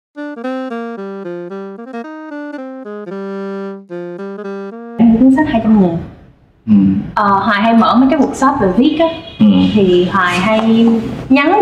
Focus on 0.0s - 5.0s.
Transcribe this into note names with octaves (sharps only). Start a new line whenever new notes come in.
D4
A#3
C4
A#3
G3
F3
G3
A#3
C4
A#3
D#4
D4
D4
C4
G#3
F3
G3
F3
G3
G#3
G3
A#3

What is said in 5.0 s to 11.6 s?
mua cuốn sách 200 ngàn ừ. ờ, Hoài hay mở mấy cái workshop về viết á. Ừ. thì Hoài hay nhắn